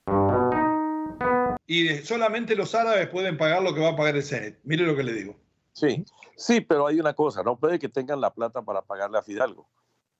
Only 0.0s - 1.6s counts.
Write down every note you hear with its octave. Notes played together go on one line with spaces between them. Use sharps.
G2
B2
D#4
B3